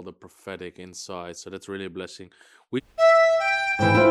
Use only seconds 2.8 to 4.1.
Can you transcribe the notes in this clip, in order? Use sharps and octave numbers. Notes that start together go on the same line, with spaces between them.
E5
G5
G#2 E3 G5
E4 F4 C5